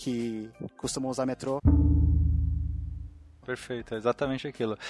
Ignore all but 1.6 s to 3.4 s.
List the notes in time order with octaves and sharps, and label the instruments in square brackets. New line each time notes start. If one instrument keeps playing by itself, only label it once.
[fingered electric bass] A1 D#2 C#4 D4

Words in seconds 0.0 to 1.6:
que costuma usar metrô.